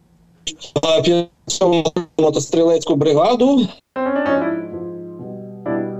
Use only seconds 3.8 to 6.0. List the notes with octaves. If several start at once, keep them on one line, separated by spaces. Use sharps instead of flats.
C4
C#4
D4
G#2 F3 C#4 D#4
D4 E4
G#2 F3
B2 G3
B2 G3 D4 E4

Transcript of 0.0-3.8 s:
мотострілецьку бригаду,